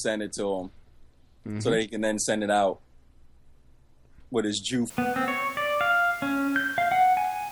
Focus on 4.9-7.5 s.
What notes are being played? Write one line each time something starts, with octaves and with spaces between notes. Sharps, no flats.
B3
C4
C#5
D5
F5
C#4
G6
F5
F#5
G#5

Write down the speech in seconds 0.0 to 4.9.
send it to him, so Mhm. that he can then send it out with his Jew